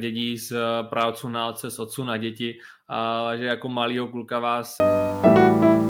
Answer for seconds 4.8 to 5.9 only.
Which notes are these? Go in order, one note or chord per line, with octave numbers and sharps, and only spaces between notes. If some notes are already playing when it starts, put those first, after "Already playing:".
Already playing: G2 F#3 B3 D#5
A2 E3 G3 E5
F#4
E4